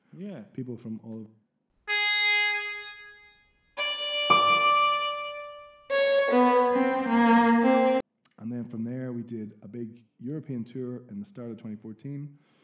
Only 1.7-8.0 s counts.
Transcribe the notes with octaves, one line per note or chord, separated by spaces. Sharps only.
G#4
D5
D6
C#5
B3
C4
A#3
C4